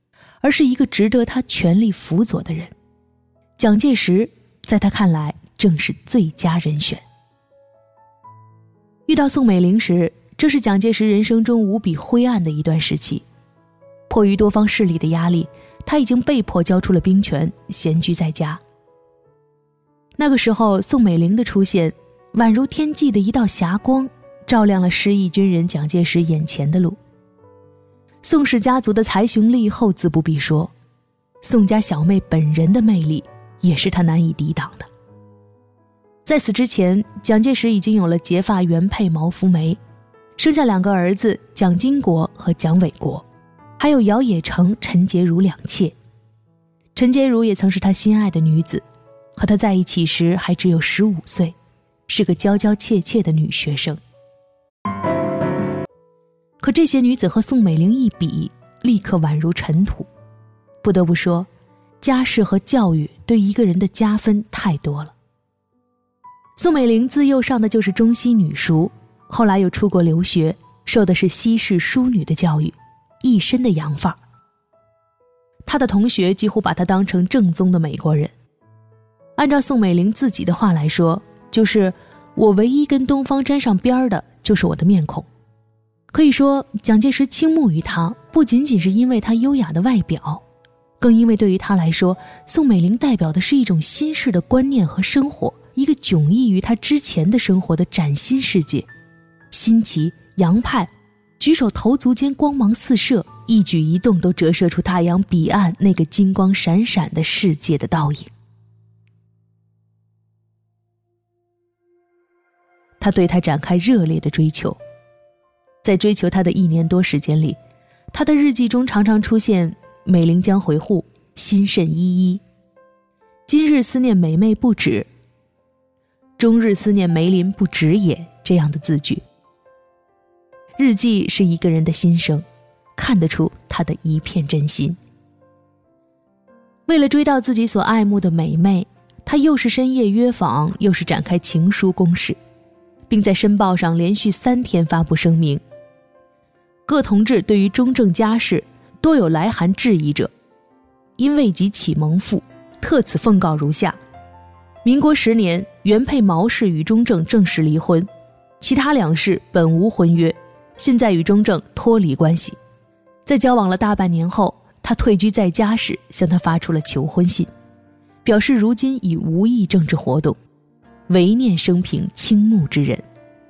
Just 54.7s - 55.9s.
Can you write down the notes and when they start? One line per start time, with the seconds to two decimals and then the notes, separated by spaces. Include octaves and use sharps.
54.85 G2 C6
55.03 D3 F#3 C4 E4 B5
55.23 G2
55.41 D3 F#3 C4 E4
55.59 G2